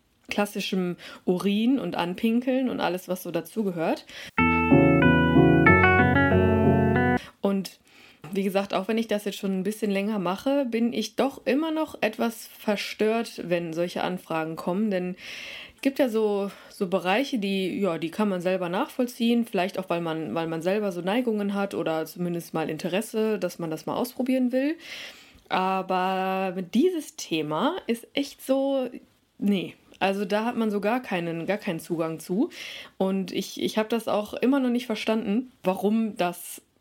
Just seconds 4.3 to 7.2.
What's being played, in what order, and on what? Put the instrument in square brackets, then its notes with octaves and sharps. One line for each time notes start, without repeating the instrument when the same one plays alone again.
[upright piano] E2 [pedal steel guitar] A4
[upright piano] C#3 E3 C#4 F#4
[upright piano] E2 [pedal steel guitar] B4
[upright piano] C#3 E3 C#4 F#4
[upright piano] F#2 [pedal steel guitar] A4
[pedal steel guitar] F#4
[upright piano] C#3 F#3 [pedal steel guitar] B3
[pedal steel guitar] C#4
[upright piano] F#2 [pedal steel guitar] A3
[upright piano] C#3 F#3
[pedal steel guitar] B3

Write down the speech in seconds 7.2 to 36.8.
Und wie gesagt, auch wenn ich das jetzt schon ein bisschen länger mache, bin ich doch immer noch etwas verstört, wenn solche Anfragen kommen, denn es gibt ja so, so Bereiche, die, ja, die kann man selber nachvollziehen, vielleicht auch, weil man, weil man selber so Neigungen hat oder zumindest mal Interesse, dass man das mal ausprobieren will. Aber dieses Thema ist echt so, nee, also da hat man so gar keinen, gar keinen Zugang zu. Und ich, ich habe das auch immer noch nicht verstanden, warum das